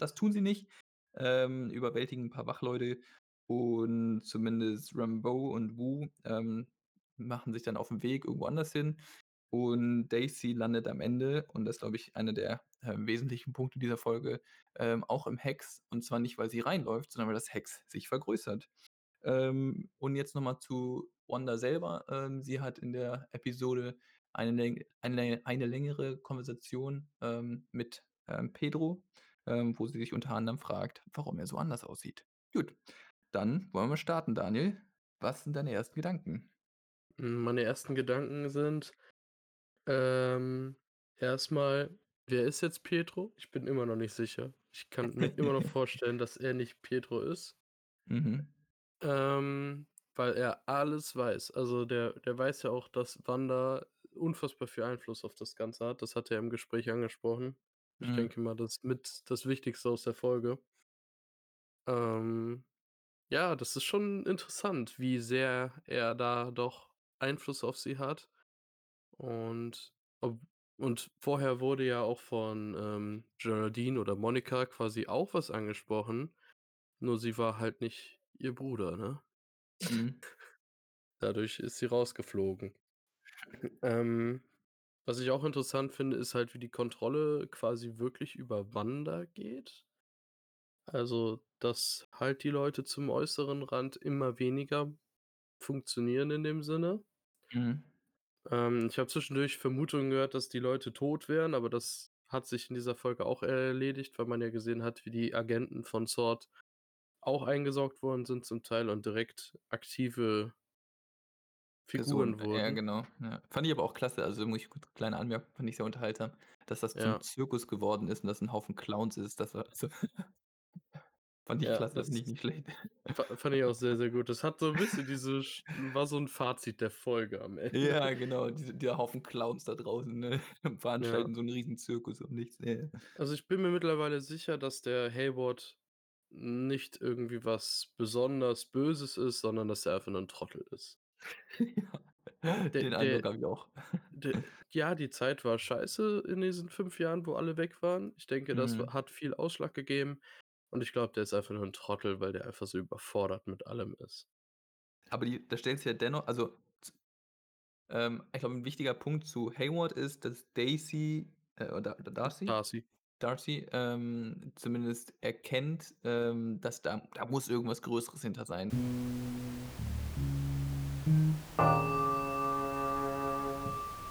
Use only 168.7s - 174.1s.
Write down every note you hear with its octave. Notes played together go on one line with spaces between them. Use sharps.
B2
D1
C#2
D#3
D#2 A#2 C#3 D4 D6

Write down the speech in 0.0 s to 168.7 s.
Das tun sie nicht, ähm, überwältigen 'n paar Wachleute und zumindest Rambeau und Wu, ähm, machen sich dann auf 'n Weg irgendwo anders hin. Und Daisy landet am Ende, und das ist, glaube ich, einer der, ähm, wesentlichen Punkte dieser Folge, ähm, auch im Hex. Und zwar nicht, weil sie reinläuft, sondern weil das Hex sich vergrößert. Ähm, und jetzt noch mal zu Wanda selber. Ähm, sie hat in der Episode eine läng eine eine längere Konversation, ähm, mit, ähm, Pedro, ähm, wo sie sich unter anderem fragt, warum er so anders aussieht. Gut, dann wollen wir starten, Daniel. Was sind deine ersten Gedanken? Hm, meine ersten Gedanken sind, ähm, erst mal, wer ist jetzt Pedro? Ich bin immer noch nicht sicher. Ich kann mir immer noch vorstellen, dass er nicht Pedro ist. Mhm. Ähm, weil er alles weiß. Also, der der weiß ja auch, dass Wanda unfassbar viel Einfluss auf das Ganze hat. Das hat er im Gespräch angesprochen. Ich Mhm. denke mal, das ist mit das Wichtigste aus der Folge. Ähm, ja, das ist schon interessant, wie sehr er da doch Einfluss auf sie hat. Und ob und vorher wurde ja auch von, ähm, Geraldine oder Monica quasi auch was angesprochen, nur sie war halt nicht ihr Bruder, ne? Mhm. Dadurch ist sie rausgeflogen. Ähm, was ich auch interessant finde, ist halt, wie die Kontrolle quasi wirklich über Wanda geht. Also, dass halt die Leute zum äußeren Rand immer weniger funktionieren in dem Sinne. Mhm. Ähm, ich habe zwischendurch Vermutungen gehört, dass die Leute tot wären, aber das hat sich in dieser Folge auch erledigt, weil man ja gesehen hat, wie die Agenten von S.W.O.R.D. auch eingesaugt worden sind zum Teil und direkt aktive Figuren ja wurden. genau, ja. Fand ich aber auch klasse. Also, muss ich kurz kleine Anmerkung, fand ich sehr unterhaltsam, dass das zum Ja. Zirkus geworden ist und das 'n Haufen Clowns ist. Das war so fand ich Ja, klasse, das finde ich nicht schlecht. fa fand ich auch sehr, sehr gut. Das hat so 'n bisschen diese war so 'n Fazit der Folge am Ende. Ja, genau, diese der Haufen Clowns da draußen, ne, Ja. veranstalten so 'n riesen Zirkus um nichts, ja, ja. Also, ich bin mir mittlerweile sicher, dass der Hayward nicht irgendwie was besonders Böses ist, sondern dass er einfach nur 'n Trottel ist. Ja, den der Eindruck habe ich auch. der ja, die Zeit war scheiße in diesen 5 Jahren, wo alle weg waren. Ich denke, das Mhm. hat viel Ausschlag gegeben und ich glaube, der ist einfach nur 'n Trottel, weil der einfach so überfordert mit allem ist. Aber die da stellt sich ja dennoch also, ähm, ich glaube, 'n wichtiger Punkt zu Hayward ist, dass Daisy, äh, oder oder Darcy? Darcy. Darcy, ähm, zumindest erkennt, ähm, dass da da muss irgendwas Größeres hinter sein.